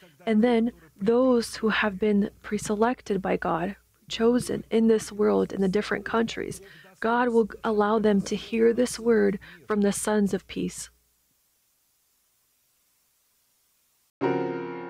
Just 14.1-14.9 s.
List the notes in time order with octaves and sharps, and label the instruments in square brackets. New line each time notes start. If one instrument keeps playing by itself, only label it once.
[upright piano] C#3 F3 C4 F#4 A#4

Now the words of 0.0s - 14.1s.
And then those who have been preselected by God, chosen in this world in the different countries, God will allow them to hear this word from the sons of peace.